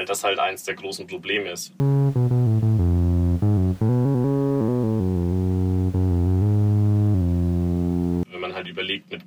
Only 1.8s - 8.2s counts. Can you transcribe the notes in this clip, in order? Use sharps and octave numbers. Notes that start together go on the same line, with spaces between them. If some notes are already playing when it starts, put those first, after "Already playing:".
Already playing: C#3
B2
B2
A2
A2
F2
G#2
F#2
A2
B2
C#3
B2
C#3
A2
B2
A2
F#2
F2
F#2
F#2
F2
F#2
G#2
F#2
F2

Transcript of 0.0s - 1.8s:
das halt eins der großen Probleme ist.